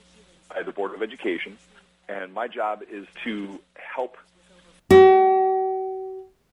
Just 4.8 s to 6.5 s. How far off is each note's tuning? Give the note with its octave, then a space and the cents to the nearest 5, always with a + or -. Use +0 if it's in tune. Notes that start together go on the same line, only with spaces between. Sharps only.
F#4 +45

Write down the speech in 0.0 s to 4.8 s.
by the Board of Education. And my job is to help